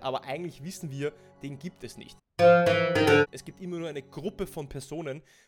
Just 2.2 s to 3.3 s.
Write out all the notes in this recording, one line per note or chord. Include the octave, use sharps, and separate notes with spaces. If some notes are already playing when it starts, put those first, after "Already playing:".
F3
E3
D#3
D3